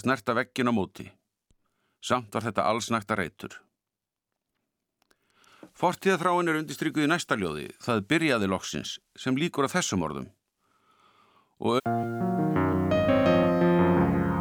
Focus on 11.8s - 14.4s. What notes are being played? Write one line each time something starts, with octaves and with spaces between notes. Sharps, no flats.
A#2 F5
A#2
F#3
D#3
F#2
F#2
G#1 D#5
C4 C#5
F3 D#5
C4
F3
F#2
C#2
F3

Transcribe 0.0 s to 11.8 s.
snerta veggin á móti. Samt var þetta allsnækta reytur. Fortíðaþráin er undistrykkuð í næsta ljóði, það byrjaði loksins, sem líkur að þessum orðum og